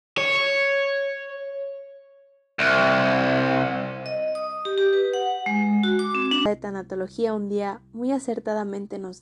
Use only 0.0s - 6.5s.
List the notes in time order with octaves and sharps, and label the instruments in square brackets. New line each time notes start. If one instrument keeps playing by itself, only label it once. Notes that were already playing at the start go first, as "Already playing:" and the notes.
[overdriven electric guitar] C#5
[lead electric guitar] C2
[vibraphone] D#5
D#6
G4
G4
B4
F#5
G#3
F#4
D6
C4
D4